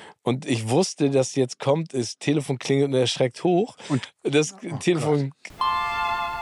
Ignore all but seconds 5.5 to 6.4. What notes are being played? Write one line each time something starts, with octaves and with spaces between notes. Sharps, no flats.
F5 A5 C6 D6